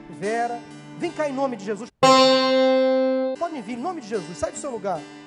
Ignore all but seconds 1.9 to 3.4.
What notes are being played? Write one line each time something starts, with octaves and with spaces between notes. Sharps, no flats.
C4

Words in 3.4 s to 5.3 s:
Podem vir em nome de Jesus. Sai do seu lugar.